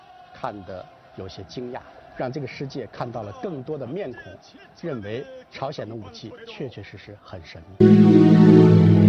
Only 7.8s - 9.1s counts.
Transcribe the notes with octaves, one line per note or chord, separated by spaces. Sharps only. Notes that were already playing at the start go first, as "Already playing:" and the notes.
Already playing: A2 E3 G#3 F#4
D#4
A4
G#2 E3 G#3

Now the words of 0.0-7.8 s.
看得有些惊讶，让这个世界看到了更多的面孔，认为朝鲜的武器确确实实很神秘。